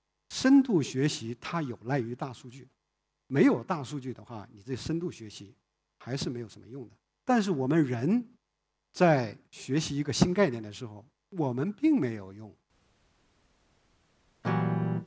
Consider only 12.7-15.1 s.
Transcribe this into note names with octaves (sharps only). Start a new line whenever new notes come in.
A#2 E3 F#3 G3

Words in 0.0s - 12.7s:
深度学习它有赖于大数据。没有大数据的话，你这深度学习还是没有什么用的。但是我们人在学习一个新概念的时候，我们并没有用